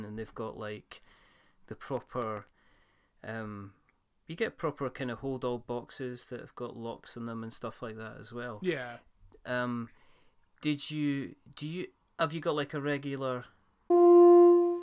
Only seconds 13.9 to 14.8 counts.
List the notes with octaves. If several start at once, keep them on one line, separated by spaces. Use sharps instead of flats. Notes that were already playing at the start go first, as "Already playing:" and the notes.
Already playing: F4